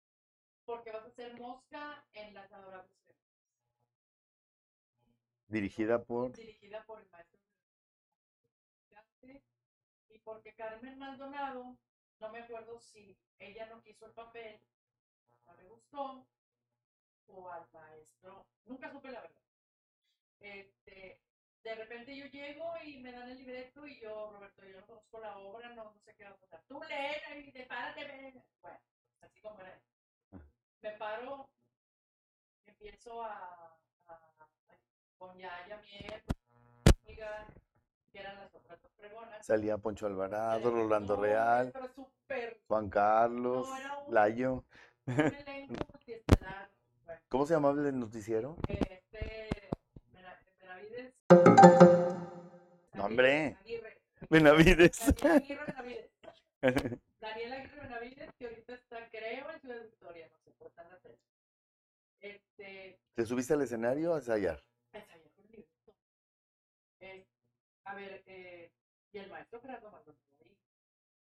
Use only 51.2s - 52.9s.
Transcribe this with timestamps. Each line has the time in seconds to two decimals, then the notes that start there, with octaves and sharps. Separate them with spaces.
51.31 F3
51.46 A#1
51.58 G5
51.63 F3 A5
51.81 F3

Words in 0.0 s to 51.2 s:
porque vas a hacer mosca en Las Adorables Dirigida por. dirigida por el maestro y porque Carmen Maldonado, no me acuerdo si ella no quiso el papel, no le gustó, o al maestro, nunca supe la verdad. Este, de repente yo llego y me dan el libreto y yo, Roberto, yo no conozco la obra, no, no sé qué va a pasar. Tú lee y te párate, ven. Bueno, así como era. Me paro, empiezo a, a, a con Yaya Mier, amiga, que eran las otras dos pregonas. Salía Poncho Alvarado, Rolando Real, Pero súper Juan Carlos, No, un- Layo. un ¿Cómo se llamaba el noticiero? este, Bena- Benavides.